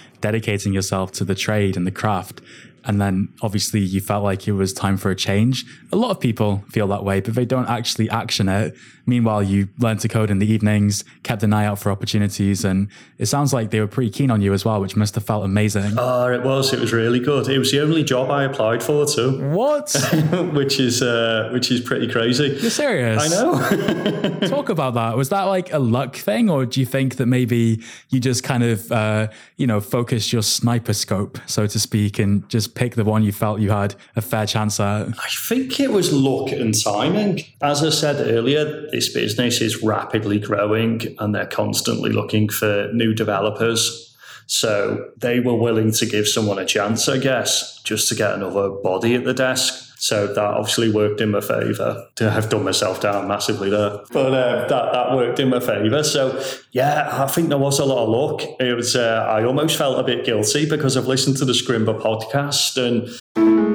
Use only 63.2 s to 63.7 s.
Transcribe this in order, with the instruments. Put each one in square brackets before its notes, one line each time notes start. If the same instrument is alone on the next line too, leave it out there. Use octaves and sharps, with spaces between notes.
[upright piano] A3 [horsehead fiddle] E4
[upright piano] A3
G#3